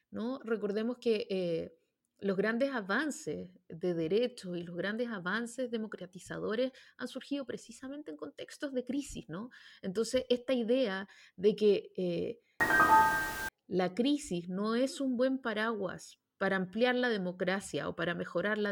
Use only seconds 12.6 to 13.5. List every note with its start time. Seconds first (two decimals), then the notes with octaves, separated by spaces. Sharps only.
12.61 A#6
12.70 G6
12.80 D#6
12.89 A5